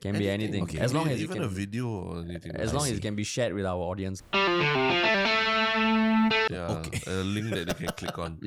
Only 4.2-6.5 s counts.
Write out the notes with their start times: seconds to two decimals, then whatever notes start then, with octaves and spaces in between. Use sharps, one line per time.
4.34 G3
4.47 F3
4.60 D3
4.75 C3
4.90 F3
5.03 A3
5.14 G3
5.25 A3
6.31 A3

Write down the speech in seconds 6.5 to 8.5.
lah. yeah, a link that they can click on.